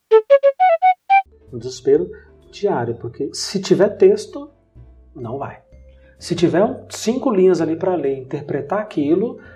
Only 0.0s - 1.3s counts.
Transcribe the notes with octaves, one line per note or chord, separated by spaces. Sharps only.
A4
C#5
C#5
F#5
E5
F#5
G5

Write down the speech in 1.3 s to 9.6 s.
Um desespero diário, porque se tiver texto, não vai. Se tiver cinco linhas ali para ler, interpretar aquilo,